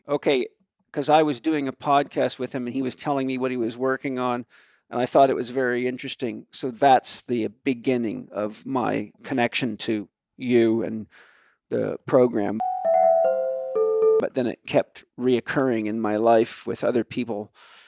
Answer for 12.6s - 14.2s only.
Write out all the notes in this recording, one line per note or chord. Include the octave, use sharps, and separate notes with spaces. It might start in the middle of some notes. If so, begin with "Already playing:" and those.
Already playing: F#5 G5
E5
F#5
E5
C5
A4
A4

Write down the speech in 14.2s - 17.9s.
But then it kept reoccurring in my life with other people